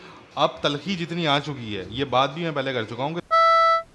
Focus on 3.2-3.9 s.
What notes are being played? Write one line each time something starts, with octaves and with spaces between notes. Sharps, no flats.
E5